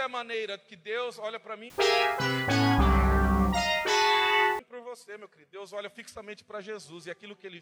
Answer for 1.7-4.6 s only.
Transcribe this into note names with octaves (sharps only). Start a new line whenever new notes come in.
G4 G#4 A#4 E5 F5 G#5
C3 B4
A2 B3 C#4 C#5 F#5 G#5
G1 C2 F#3 G3 G4
D#5 F5 A#5
F#4 G#4 A5 B5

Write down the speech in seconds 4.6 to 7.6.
e para você, meu querido. Deus olha fixamente para Jesus e aquilo que ele